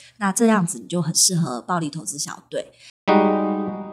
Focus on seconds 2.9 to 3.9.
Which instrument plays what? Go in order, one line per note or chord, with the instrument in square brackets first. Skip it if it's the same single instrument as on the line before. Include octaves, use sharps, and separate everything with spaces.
[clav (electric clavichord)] G3 G#3 D#4 F#4